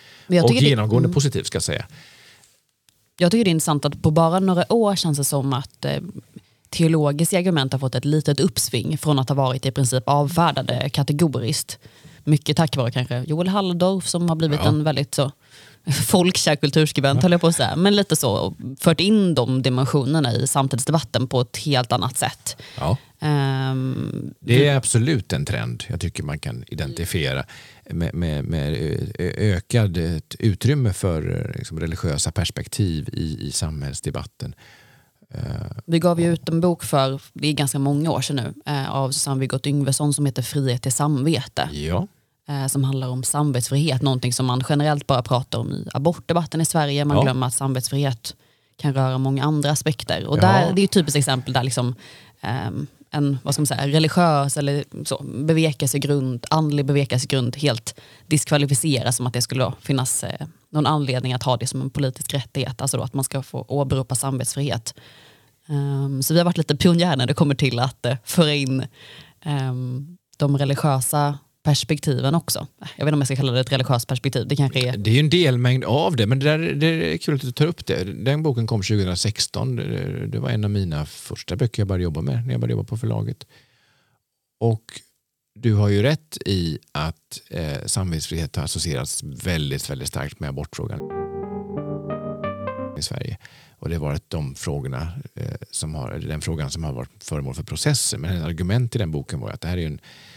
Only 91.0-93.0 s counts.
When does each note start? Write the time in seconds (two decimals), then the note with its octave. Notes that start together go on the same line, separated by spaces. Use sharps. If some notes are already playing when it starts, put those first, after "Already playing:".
Already playing: D3 G3 A#3 G4 A#4
91.10 F2 G4
91.43 G3 G#4
91.77 D3 D5
92.10 A#3 D#5
92.44 G2 D5
92.67 C5
92.78 C4